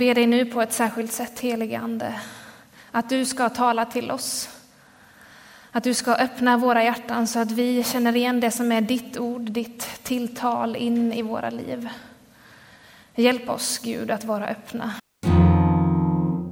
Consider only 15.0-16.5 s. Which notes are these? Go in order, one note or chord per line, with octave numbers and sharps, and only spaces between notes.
F2 D#3 F3 B3 C#4